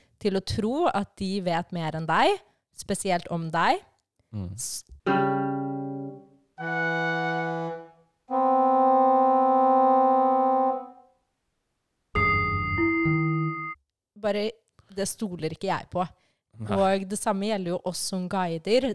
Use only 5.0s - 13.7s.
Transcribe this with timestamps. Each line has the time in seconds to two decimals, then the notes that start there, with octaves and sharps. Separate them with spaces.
5.06 C#3 G3
6.59 E3 F#5
8.30 B3 C4
12.15 F#1 E2 G2 G#4 D#6 C7
12.78 E4
13.05 D#3